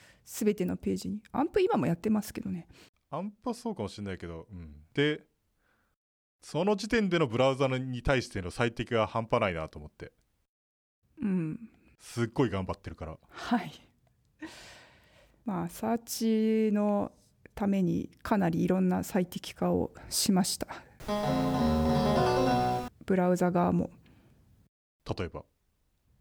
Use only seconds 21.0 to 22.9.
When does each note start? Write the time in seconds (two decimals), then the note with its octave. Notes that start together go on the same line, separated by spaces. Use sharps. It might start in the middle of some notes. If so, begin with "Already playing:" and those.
21.09 G#3
21.23 F2 D3
21.54 D#2 D3
21.85 D#2 D3
21.95 G3
22.05 G#3
22.16 B1 B2 F4
22.26 D4
22.36 C4
22.46 B1 B2 B3